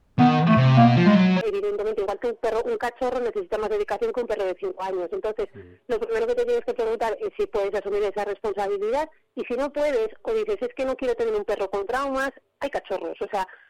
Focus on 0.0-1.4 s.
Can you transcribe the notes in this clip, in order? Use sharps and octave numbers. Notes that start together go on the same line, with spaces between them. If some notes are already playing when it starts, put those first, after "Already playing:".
D#3 B3
A3
C3
B2 A#3
F3
G3 G#3
F#3